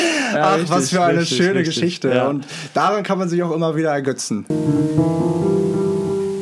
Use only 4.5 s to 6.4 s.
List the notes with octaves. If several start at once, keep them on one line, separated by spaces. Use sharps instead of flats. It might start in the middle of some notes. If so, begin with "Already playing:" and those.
Already playing: D#3 F3 A3
D3
D#3
E3
F3
G3
G3
G3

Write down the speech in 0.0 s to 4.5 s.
ach, richtig, was für eine richtig, schöne richtig, Geschichte. Ja. Und daran kann man sich auch immer wieder ergötzen.